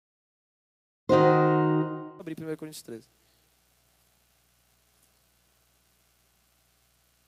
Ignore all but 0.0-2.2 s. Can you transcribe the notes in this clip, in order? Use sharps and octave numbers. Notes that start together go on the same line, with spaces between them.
D#3 D#4 F#4 C5